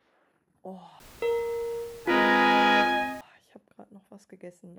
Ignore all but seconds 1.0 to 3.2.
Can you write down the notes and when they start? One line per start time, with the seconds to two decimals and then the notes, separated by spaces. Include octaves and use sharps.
1.22 A#4
2.07 G#3 C4 F4 A#4 B4 D#5 G#5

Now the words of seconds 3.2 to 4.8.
ich habe gerade noch was gegessen.